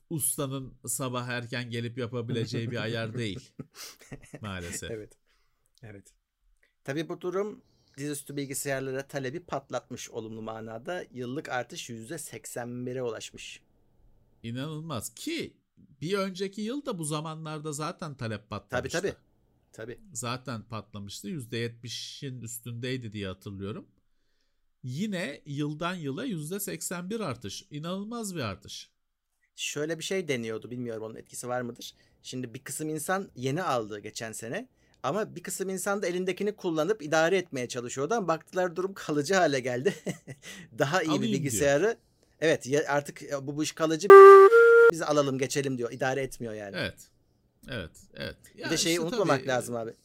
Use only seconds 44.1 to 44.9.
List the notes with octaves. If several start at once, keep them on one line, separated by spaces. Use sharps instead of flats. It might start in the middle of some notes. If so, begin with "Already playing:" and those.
Already playing: G4
A#4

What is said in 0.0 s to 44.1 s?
ustanın sabah erken gelip yapabileceği bir ayar değil maalesef. Evet. Evet. Tabii bu durum dizüstü bilgisayarlara talebi patlatmış olumlu manada. Yıllık artış %81'e ulaşmış. İnanılmaz ki bir önceki yıl da bu zamanlarda zaten talep Tabii patlamıştı. tabii. Tabii. Zaten patlamıştı. %70'in üstündeydi diye hatırlıyorum. Yine yıldan yıla %81 artış. İnanılmaz bir artış. Şöyle bir şey deniyordu. Bilmiyorum onun etkisi var mıdır? Şimdi bir kısım insan yeni aldı geçen sene. Ama bir kısım insan da elindekini kullanıp idare etmeye çalışıyordu ama baktılar durum kalıcı hale geldi. Daha iyi Alayım bir diyor. bilgisayarı evet ya artık ya bu, bu iş kalıcı